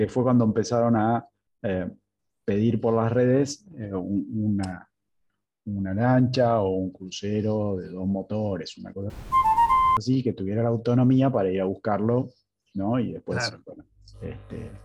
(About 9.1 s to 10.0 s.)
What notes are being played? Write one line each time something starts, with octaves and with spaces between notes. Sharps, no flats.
C6
A5
A#5
C6